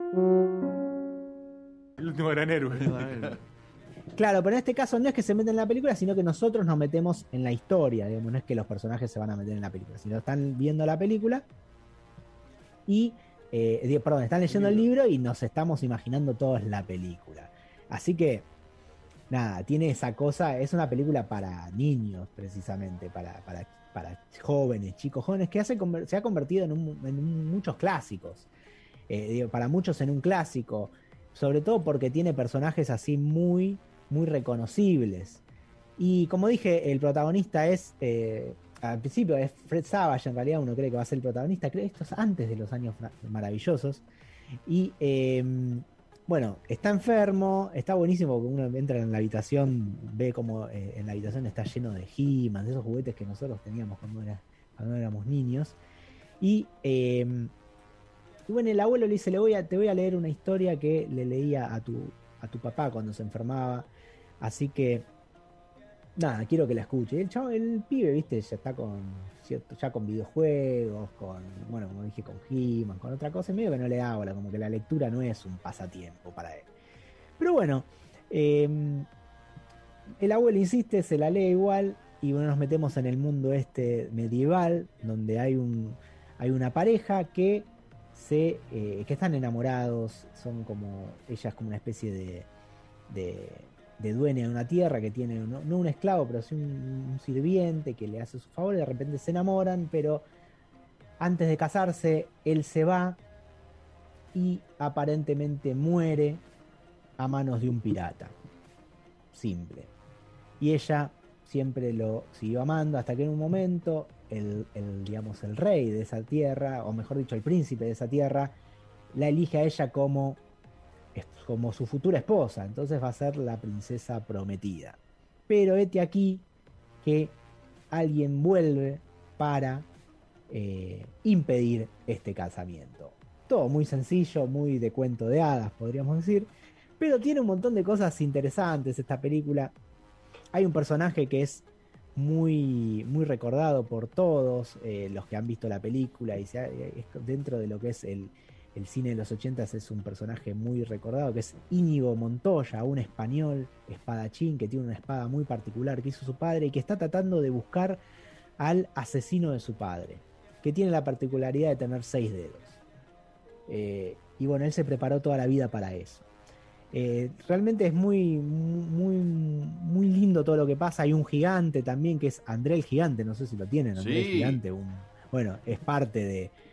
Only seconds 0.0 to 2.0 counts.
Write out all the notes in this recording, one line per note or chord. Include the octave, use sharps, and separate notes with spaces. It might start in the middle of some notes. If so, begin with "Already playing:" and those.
Already playing: F4
F#3
C#4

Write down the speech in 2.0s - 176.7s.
El último gran héroe. Claro, pero en este caso no es que se meten en la película, sino que nosotros nos metemos en la historia, digamos, no es que los personajes se van a meter en la película, sino están viendo la película y, eh, perdón, están leyendo el libro y nos estamos imaginando todos la película. Así que, nada, tiene esa cosa, es una película para niños, precisamente, para, para, para jóvenes, chicos jóvenes, que hace, se ha convertido en, un- en un- muchos clásicos. Eh, digo, para muchos en un clásico, sobre todo porque tiene personajes así muy, muy reconocibles. Y como dije, el protagonista es, eh, al principio es Fred Savage, en realidad uno cree que va a ser el protagonista, creo que esto es antes de los años maravillosos. Y, eh, bueno, está enfermo, está buenísimo porque uno entra en la habitación, ve como eh, en la habitación está lleno de He-Man, de esos juguetes que nosotros teníamos cuando, era- cuando éramos niños. Y, eh, y bueno, el abuelo le dice, le voy a, te voy a leer una historia que le leía a tu, a tu papá cuando se enfermaba. Así que, nada, quiero que la escuche. Y el chavo, el pibe, viste, ya está con cierto, ya con videojuegos, con, bueno, como dije, con He-Man, con otra cosa, medio que no le da bola, como que la lectura no es un pasatiempo para él. Pero bueno, eh, el abuelo insiste, se la lee igual, y bueno, nos metemos en el mundo este medieval, donde hay un hay una pareja que se eh, que están enamorados, son como ella es como una especie de, de dueña de una tierra que tiene no, un esclavo, pero sí un, un sirviente que le hace su favor y de repente se enamoran, pero antes de casarse él se va y aparentemente muere a manos de un pirata. Simple. Y ella siempre lo siguió amando hasta que en un momento el, el, digamos, el rey de esa tierra, o mejor dicho, el príncipe de esa tierra, la elige a ella como, es- como su futura esposa. Entonces va a ser la princesa prometida. Pero este aquí que alguien vuelve para eh, impedir este casamiento. Todo muy sencillo, muy de cuento de hadas, podríamos decir. Pero tiene un montón de cosas interesantes esta película. Hay un personaje que es muy, muy recordado por todos eh, los que han visto la película y se ha- es dentro de lo que es el, el cine de los 80 es un personaje muy recordado que es Íñigo Montoya, un español espadachín que tiene una espada muy particular que hizo su padre y que está tratando de buscar al asesino de su padre, que tiene la particularidad de tener seis dedos. Eh, y bueno, él se preparó toda la vida para eso. Eh, realmente es muy, muy, muy lindo todo lo que pasa. Hay un gigante también que es André el Gigante, no sé si lo tienen, André el. Gigante. un- bueno, es parte de,